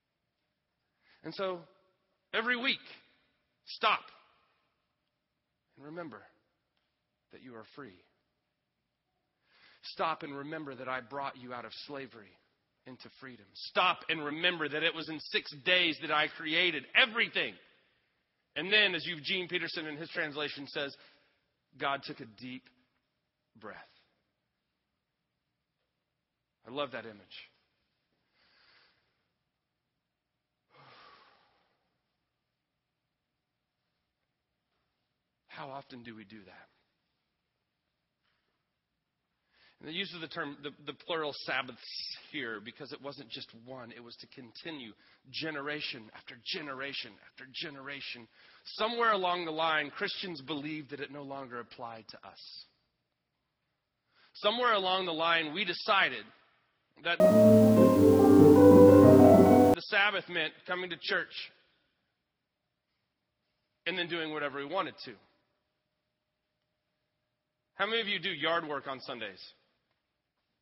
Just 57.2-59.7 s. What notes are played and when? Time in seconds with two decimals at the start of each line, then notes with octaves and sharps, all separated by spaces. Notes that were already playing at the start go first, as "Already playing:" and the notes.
Already playing: F#3 D#5
57.29 A2
57.44 A3
57.61 C4
57.76 F#3 C5
57.92 G2
57.97 A4
58.08 C4
58.19 G4
58.23 G2
58.39 D#3 A4
58.56 G2 B4
58.71 F#3 B4
58.87 G2 C5
59.02 C3 D#5
59.19 E2 F#5
59.24 E5
59.34 F#3
59.45 F#5
59.50 B3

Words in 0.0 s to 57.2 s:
And so, every week, stop and remember that you are free. Stop and remember that I brought you out of slavery into freedom. Stop and remember that it was in six days that I created everything. And then, as Eugene Peterson in his translation says, God took a deep breath. I love that image. How often do we do that? And the use of the term, the, the, plural Sabbaths here, because it wasn't just one, it was to continue generation after generation after generation. Somewhere along the line, Christians believed that it no longer applied to us. Somewhere along the line, we decided that